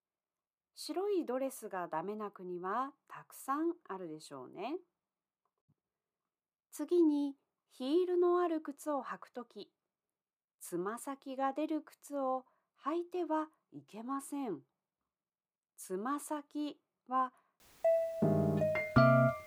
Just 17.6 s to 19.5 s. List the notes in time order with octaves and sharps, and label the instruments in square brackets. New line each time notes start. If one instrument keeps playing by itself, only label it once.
[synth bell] E5
[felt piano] G2 D#3 G#3
[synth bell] D#5
[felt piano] C7
[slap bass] C3 A#3 [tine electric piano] E5 F6 [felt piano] D6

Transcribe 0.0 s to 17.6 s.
白いドレスがダメな国はたくさんあるでしょうね。次にヒールのある靴を履くとき、つま先が出る靴を履いてはいけません。つま先は